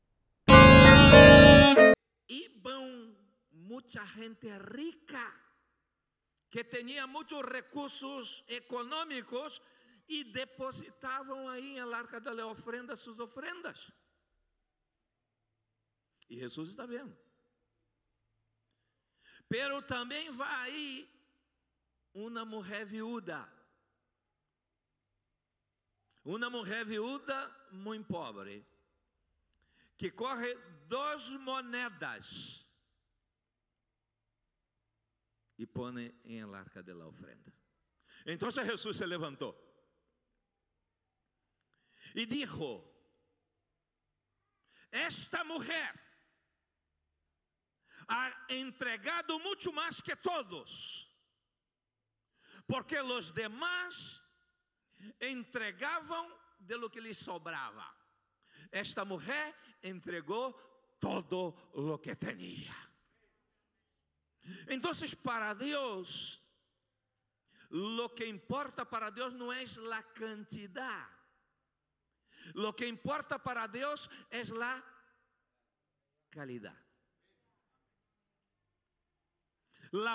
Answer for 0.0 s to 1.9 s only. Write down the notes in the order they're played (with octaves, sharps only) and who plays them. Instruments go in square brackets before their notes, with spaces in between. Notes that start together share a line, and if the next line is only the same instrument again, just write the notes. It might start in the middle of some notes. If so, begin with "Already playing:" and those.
[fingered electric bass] F1 D#2 G#2 [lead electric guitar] C#4 [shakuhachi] C5 [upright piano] C6 D6 F#6
[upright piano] A5 F6 A#6
[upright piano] D#4 A#4 C5 [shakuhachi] D5
[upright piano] A3 C4 [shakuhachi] D#5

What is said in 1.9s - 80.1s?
iam muita gente rica que tinha muitos recursos econômicos e depositavam aí na arca da ofrenda suas ofrendas. E Jesus está vendo. Pero também vai uma mulher viúda. Uma mulher viúda muito pobre, que corre duas moedas e pone em arca de la ofrenda. Então Jesus se levantou e dijo: Esta mulher ha entregado muito mais que todos, porque os demais entregavam de lo que lhes sobrava. Esta mulher entregou todo o que tinha. Entonces, para Dios, lo que importa para Dios no es la cantidad. Lo que importa para Dios es la calidad. La